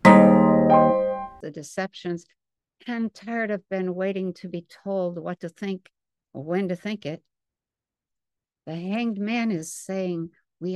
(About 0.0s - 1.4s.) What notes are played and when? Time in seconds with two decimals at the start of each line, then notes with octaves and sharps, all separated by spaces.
0.05 D#2 G3 G#3 C5 D#5 A#5 B6
0.70 G5 C6